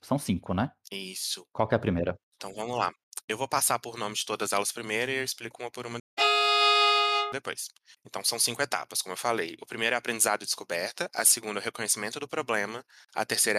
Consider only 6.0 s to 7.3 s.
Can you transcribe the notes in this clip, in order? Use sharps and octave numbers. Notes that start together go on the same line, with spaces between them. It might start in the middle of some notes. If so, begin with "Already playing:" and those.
G#4 F5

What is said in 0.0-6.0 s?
São cinco, né? Isso. Qual que é a primeira? Então vamos lá. Eu vou passar por nome de todas elas primeiro e eu explico uma por uma